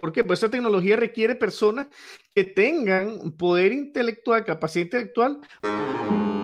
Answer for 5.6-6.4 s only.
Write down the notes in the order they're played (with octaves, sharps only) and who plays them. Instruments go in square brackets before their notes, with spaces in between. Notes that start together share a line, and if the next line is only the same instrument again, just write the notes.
[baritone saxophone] G#2 [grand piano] G#4
[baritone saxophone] D3
C3
A#2
G#2
[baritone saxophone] G2 [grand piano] G#3